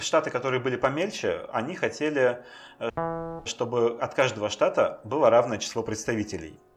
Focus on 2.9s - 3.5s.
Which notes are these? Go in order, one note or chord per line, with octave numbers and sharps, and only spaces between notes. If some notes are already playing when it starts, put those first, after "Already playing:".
E3